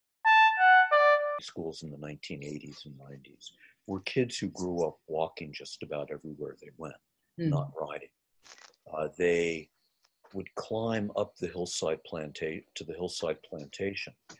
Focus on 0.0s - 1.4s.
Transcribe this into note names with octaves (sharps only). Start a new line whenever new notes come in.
A5
F#5
D5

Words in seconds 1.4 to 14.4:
schools in the 1980s and 90s were kids who grew up walking just about everywhere they went, mm. not riding. Uh, they would climb up the hillside plantation to the hillside plantation